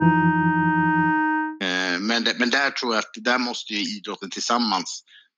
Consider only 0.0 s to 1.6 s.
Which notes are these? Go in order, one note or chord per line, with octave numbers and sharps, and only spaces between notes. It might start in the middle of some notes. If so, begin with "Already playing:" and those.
F2 E3 F3 D#4